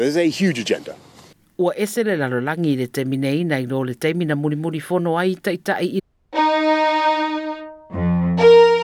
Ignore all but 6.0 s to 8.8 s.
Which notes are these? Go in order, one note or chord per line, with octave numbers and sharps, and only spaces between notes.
D#4
F2
A#4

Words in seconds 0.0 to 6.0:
There's a huge agenda. Ua ese le lalolangi le temineina i lo le te mulimuli fono ai ta i